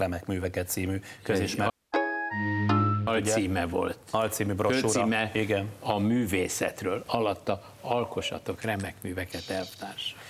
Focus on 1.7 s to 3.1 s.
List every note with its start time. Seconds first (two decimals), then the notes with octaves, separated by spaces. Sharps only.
1.94 E4 G#4 C#5 G#5
2.31 G#2 A#5
2.69 D4 F4 G#4 E6